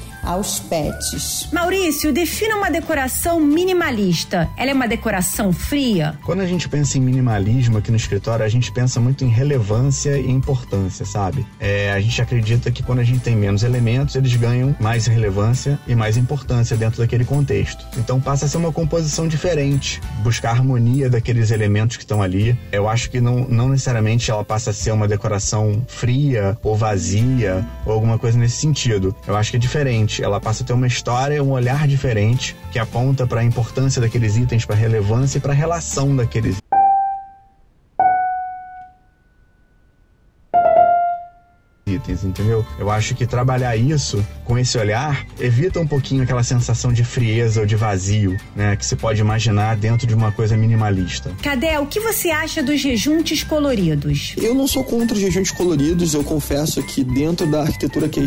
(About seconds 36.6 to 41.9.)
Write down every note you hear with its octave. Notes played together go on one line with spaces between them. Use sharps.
G5
F#5
F5
E5
F5